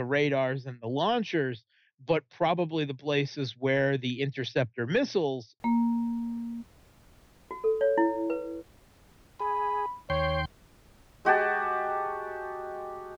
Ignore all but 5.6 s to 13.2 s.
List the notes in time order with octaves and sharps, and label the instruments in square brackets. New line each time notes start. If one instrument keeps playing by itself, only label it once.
[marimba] A#3
[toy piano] F#4
A4
C#5
E4
B4
[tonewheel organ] G#4 [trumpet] B5
[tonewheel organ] D#2 G5 C6 [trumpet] C#5
[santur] G#3 F#4 G4 A5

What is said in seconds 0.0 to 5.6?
radars and the launchers, but probably the places where the interceptor missiles